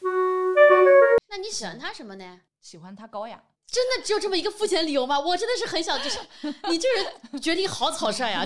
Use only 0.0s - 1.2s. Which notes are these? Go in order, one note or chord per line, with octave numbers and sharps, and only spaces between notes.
F#4
D5
F#4
C#5
A#4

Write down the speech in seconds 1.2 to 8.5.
那你喜欢他什么呢？喜欢他高雅，真的只有这么一个肤浅的理由吗？我真的是很想，就是你这人决定好草率啊！